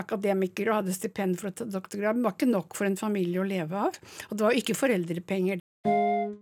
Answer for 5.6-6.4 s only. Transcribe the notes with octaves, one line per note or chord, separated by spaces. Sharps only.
G#3 F5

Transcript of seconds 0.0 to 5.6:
akademiker og hadde stipend for å ta doktorgrad. Men var ikke nok for en familie å leve av. Og det var ikke foreldrepenger